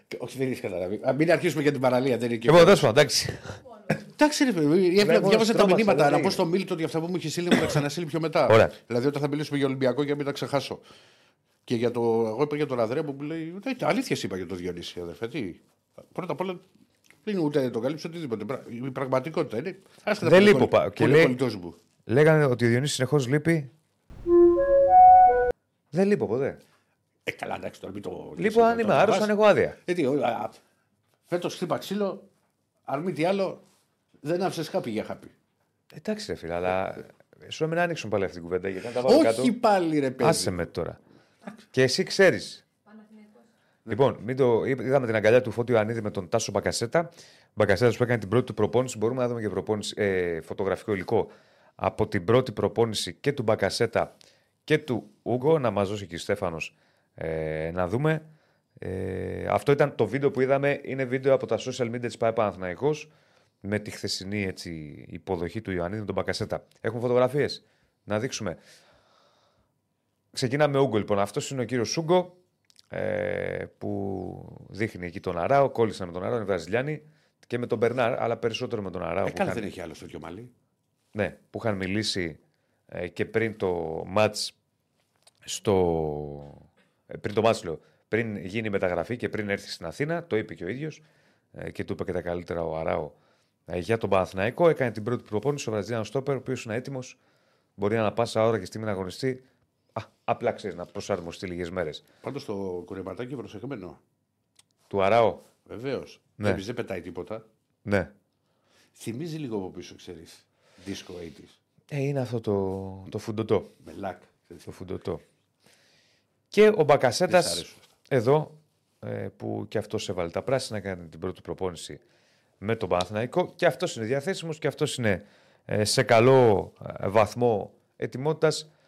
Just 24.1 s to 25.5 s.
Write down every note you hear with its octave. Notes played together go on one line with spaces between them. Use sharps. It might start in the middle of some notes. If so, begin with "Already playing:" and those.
F4
C#5
F#5
B4